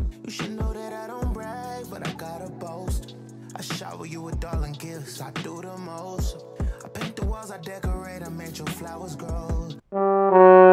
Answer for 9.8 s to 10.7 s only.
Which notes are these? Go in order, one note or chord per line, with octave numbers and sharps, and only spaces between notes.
G3
F#3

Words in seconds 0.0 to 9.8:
You should know that I don't brag, but I gotta boast. I shower you with darling gifts, I do the most. I paint the walls, I decorate, I make your flowers grow.